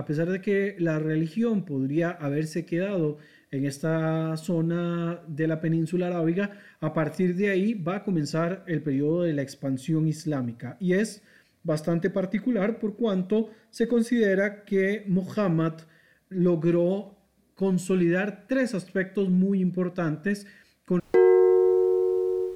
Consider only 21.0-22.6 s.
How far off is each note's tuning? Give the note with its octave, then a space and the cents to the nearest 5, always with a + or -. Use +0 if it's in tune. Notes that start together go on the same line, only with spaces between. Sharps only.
F#4 +0 A#4 -15